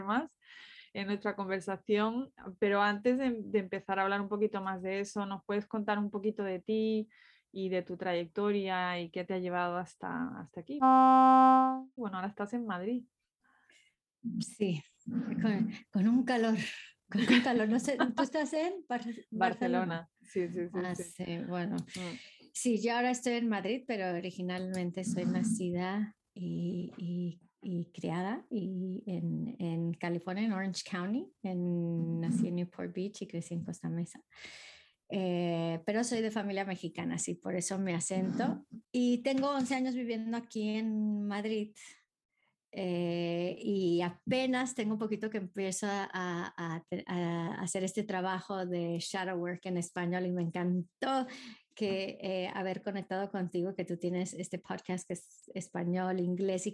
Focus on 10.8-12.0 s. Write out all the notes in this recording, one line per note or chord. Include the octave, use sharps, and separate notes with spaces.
C4